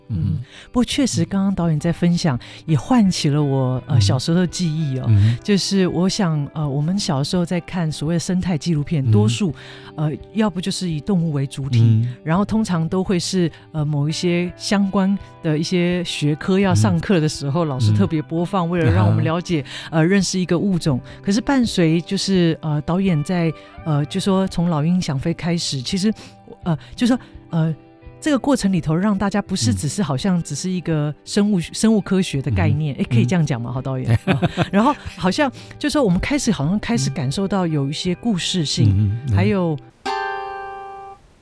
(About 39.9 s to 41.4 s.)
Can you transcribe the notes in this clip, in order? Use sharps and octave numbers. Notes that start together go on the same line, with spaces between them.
G4 G#4 C5 A5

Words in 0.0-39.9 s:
嗯不过确实，刚刚导演在分享，也唤起了我呃小时候的记忆哦。嗯、就是我想呃，我们小时候在看所谓的生态纪录片，多数呃要不就是以动物为主体，嗯、然后通常都会是呃某一些相关的一些学科要上课的时候，嗯、老师特别播放，为了让我们了解呃认识一个物种。可是伴随就是呃，导演在呃，就说从老鹰想飞开始，其实呃，就说呃，这个过程里头，让大家不是只是好像只是一个生物生物科学的概念，哎、嗯，可以这样讲吗？好，导演。然后好像就说我们开始好像开始感受到有一些故事性，还有。